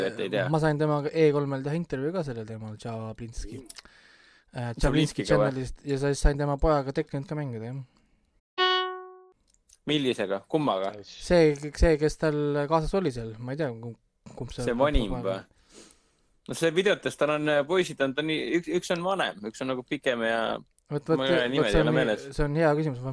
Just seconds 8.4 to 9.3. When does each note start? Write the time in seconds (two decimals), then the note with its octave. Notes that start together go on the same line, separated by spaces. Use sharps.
8.58 F#4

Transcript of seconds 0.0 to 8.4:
ma sain temaga E3-l teha intervjuu ka sellel teemal, Jablinski äh,. Jablinskiga või? channel'ist ja siis sain tema pojaga Tekkenit ka mängida, jah.